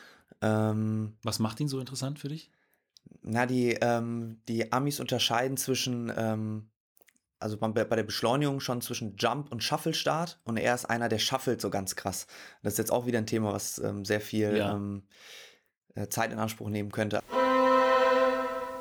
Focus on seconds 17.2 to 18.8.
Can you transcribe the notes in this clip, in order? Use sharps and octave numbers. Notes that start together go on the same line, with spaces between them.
C4 B4 E5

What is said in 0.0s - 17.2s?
Ähm, Was macht ihn so interessant für dich? Na, die, ähm, die Amis unterscheiden zwischen, ähm, also bei, bei der Beschleunigung schon zwischen Jump und Shuffle-Start und er ist einer, der shuffelt so ganz krass. Das ist jetzt auch wieder ein Thema, was ähm, sehr viel ja. ähm, äh, Zeit in Anspruch nehmen könnte.